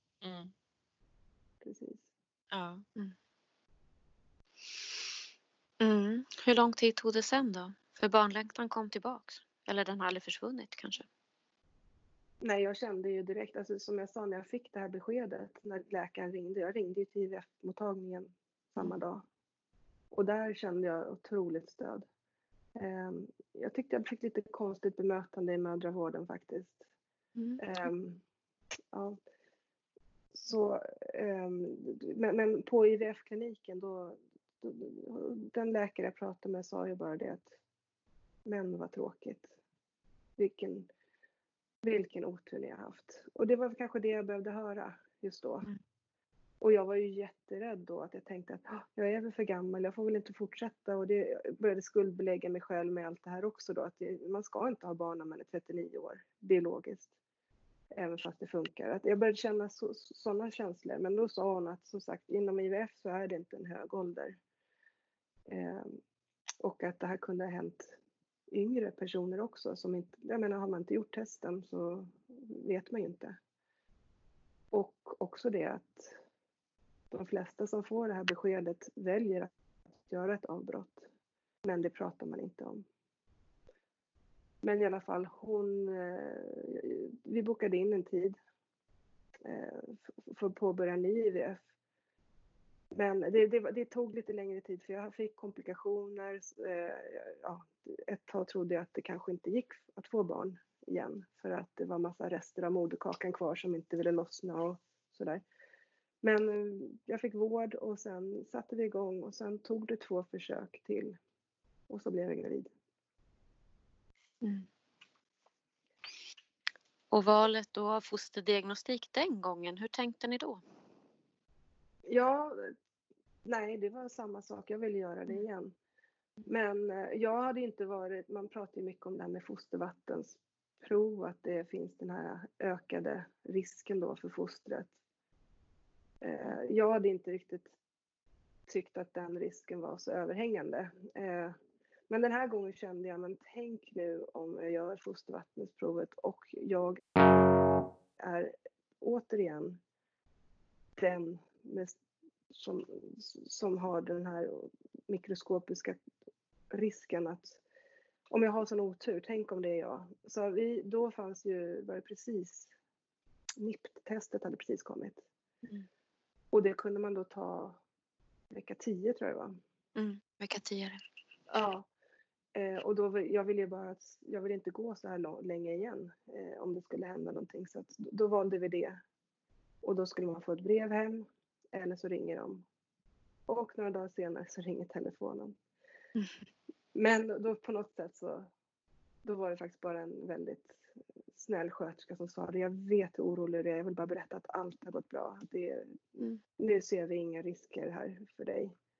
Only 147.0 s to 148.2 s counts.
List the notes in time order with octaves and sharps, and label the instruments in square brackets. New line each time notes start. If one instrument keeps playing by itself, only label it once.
[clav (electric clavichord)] F#2 C#3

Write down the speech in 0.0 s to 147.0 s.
Mm. Precis. Ja. Mm. Hur lång tid tog det sen då? För barnlängtan kom tillbaks? Eller den har aldrig försvunnit kanske? Nej, jag kände ju direkt, alltså, som jag sa när jag fick det här beskedet när läkaren ringde. Jag ringde ju till IVF-mottagningen samma mm. dag. Och där kände jag otroligt stöd. Um, jag tyckte jag fick lite konstigt bemötande i mödravården faktiskt. Mm. Um, ja. Så, um, men, men, på IVF-kliniken då, den läkare jag pratade med sa ju bara det att men vad tråkigt. Vilken, vilken otur ni har haft. Och det var kanske det jag behövde höra just då. Mm. Och jag var ju jätterädd då att jag tänkte att ah, jag är väl för gammal, jag får väl inte fortsätta och det började skuldbelägga mig själv med allt det här också då att man ska inte ha barn när man är 39 år biologiskt. Även fast det funkar. Att jag började känna sådana känslor men då sa hon att som sagt inom IVF så är det inte en hög ålder. Eh, och att det här kunde ha hänt yngre personer också som inte, jag menar har man inte gjort testen så vet man ju inte. Och också det att de flesta som får det här beskedet väljer att göra ett avbrott. Men det pratar man inte om. Men i alla fall, hon, eh, vi bokade in en tid eh, för att påbörja en ny IVF. Men det, det, det, tog lite längre tid för jag fick komplikationer. Eh, ja, ett tag trodde jag att det kanske inte gick att få barn igen för att det var massa rester av moderkakan kvar som inte ville lossna och sådär. Men eh, jag fick vård och sen satte vi igång och sen tog det två försök till och så blev jag gravid. Mm. Och valet då av fosterdiagnostik den gången, hur tänkte ni då? Ja, nej det var samma sak, jag ville göra det mm. igen. Men eh, jag hade inte varit, man pratar ju mycket om det här med fostervattensprov, att det finns den här ökade risken då för fostret Eh, jag hade inte riktigt tyckt att den risken var så överhängande. Eh, men den här gången kände jag, men tänk nu om jag gör fostervattensprovet och jag